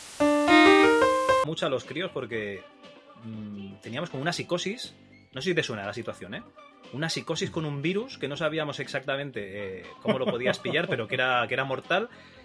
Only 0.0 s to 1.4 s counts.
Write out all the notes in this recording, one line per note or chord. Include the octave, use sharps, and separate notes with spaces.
D4
D#4 F4
G4
A#4
C5
C5